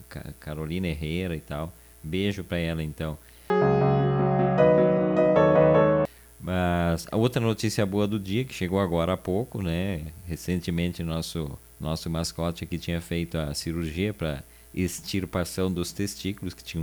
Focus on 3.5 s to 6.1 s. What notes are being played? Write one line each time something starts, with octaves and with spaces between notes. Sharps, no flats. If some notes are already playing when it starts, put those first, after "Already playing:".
Already playing: F#3 G#4
C#2
C#2
F#3
F#3
F#3
D#2 B4 D#5
F#3
D#3
F#3 B4 D#5
D#2 A4 C#5
D#2 B4 D#5
G#3 A4 C#5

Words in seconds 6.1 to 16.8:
Mas a outra notícia boa do dia, que chegou agora há pouco, né? Recentemente nosso nosso mascote aqui tinha feito a cirurgia para extirpação dos testículos, que tinha